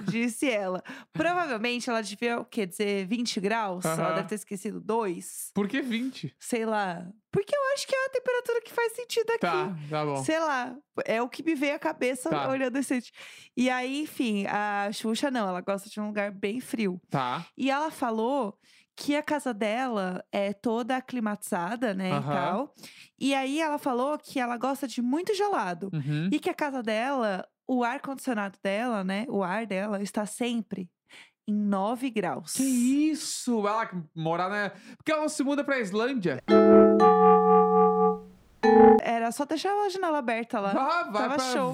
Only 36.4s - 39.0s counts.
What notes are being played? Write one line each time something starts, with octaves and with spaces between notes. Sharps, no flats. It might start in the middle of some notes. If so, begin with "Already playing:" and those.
G#3 E4 F#4 A4 E5 E6
F#3 A4 F#5 G#5 D6
A3 B3 A4 A#4 G5 G#5